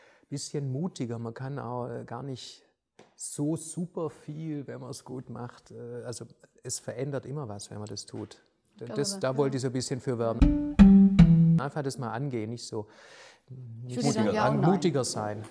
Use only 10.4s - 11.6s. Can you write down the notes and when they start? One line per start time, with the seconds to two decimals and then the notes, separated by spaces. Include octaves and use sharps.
10.42 D4
10.79 G3
11.19 E3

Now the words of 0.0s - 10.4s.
bisschen mutiger. Man kann auch äh, gar nicht so super viel, wenn man es gut macht. Äh, also es verändert immer was, wenn man das tut. Das, da wollte ich so ein bisschen für werben.